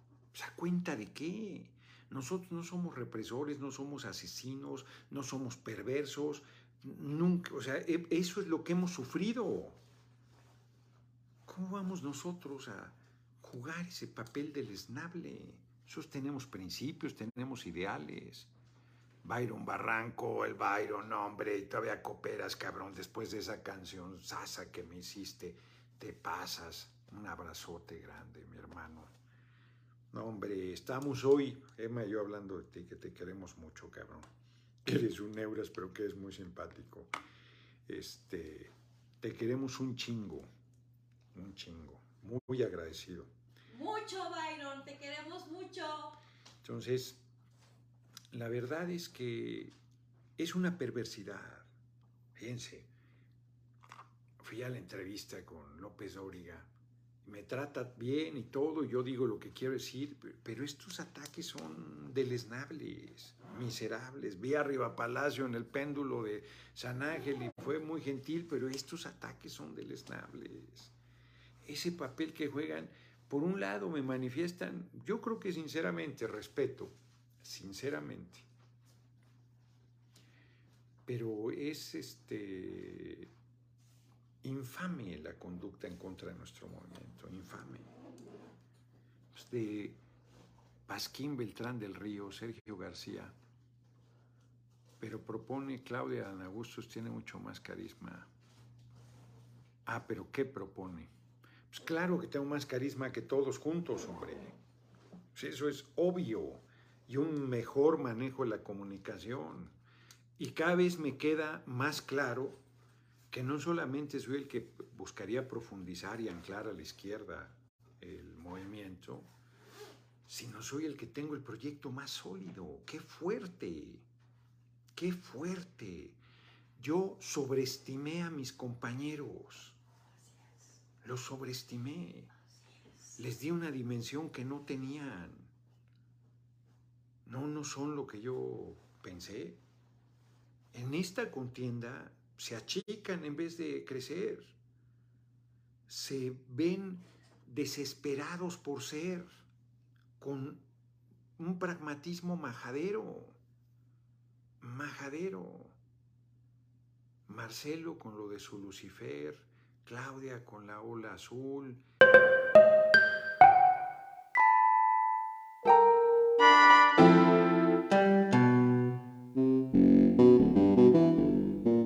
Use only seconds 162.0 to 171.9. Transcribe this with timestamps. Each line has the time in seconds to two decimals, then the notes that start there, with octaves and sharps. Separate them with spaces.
162.01 C5
162.14 C5
162.55 D#5
162.94 G6
163.41 F#5 G5
164.35 A5 B5 B6
165.65 A4 A#4 G5 A#5
166.40 D4 B5
166.98 F3 C4 E4 A4
167.91 G3
168.33 B2
169.36 C3
169.73 F#1
170.18 B2
170.39 D1
170.55 G2
170.76 B2
170.94 E3
171.17 G1
171.65 A#2